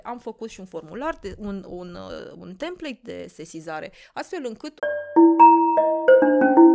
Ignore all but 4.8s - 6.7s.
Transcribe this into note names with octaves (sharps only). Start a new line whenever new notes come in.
D5
E4
A#5
D#5
C5
D4
C#4
E4